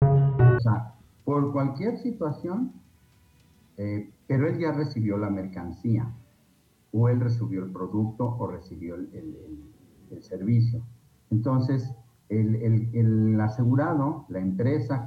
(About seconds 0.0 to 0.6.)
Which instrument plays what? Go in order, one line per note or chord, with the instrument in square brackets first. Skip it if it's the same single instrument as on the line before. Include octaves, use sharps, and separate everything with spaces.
[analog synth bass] C#3
[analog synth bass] B2 [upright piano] F#4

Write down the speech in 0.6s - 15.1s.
sea, por cualquier situación, eh, pero él ya recibió la mercancía, o él recibió el producto o recibió el, servicio. Entonces, el, asegurado, la empresa